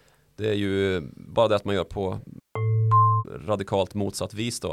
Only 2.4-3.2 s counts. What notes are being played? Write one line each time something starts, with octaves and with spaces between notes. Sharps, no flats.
A2
C6